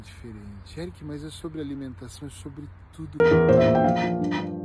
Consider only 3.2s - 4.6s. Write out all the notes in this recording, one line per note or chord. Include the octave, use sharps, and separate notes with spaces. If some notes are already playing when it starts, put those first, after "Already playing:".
Already playing: E2 A#4
E2
A#2 C5
E5
A#2
G5
F3 F5
F3
G2
G2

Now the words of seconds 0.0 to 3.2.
diferente. Eric, mas é sobre alimentação, é sobre tudo